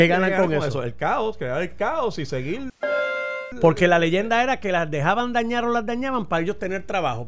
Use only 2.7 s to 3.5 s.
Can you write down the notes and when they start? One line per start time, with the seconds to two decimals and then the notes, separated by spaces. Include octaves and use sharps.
2.83 C5 D5 F5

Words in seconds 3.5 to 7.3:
Porque la leyenda era que las dejaban dañar o las dañaban para ellos tener trabajo.